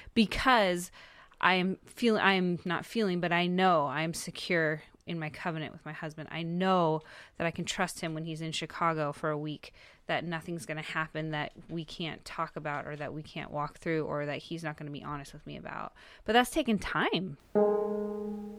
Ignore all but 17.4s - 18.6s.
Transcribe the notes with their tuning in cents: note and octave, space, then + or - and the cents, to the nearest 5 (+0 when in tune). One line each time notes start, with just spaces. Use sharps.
G#3 +0 A4 +20 G#5 -40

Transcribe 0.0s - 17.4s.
because I am feeling I am not feeling, but I know I am secure in my covenant with my husband. I know that I can trust him when he's in Chicago for a week that nothing's going to happen that we can't talk about or that we can't walk through or that he's not going to be honest with me about. But that's taken time.